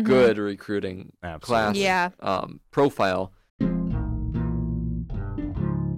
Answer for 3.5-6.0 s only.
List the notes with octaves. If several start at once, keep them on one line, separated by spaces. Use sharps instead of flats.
E1 F3 G#3 C4
D1 A#1 A2 D#3
B1 E2 A#2 E3
E1 G2
F#1 E2 D4
C#2 G#2 F3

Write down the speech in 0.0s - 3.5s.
good recruiting Absolutely. class Yeah. um, profile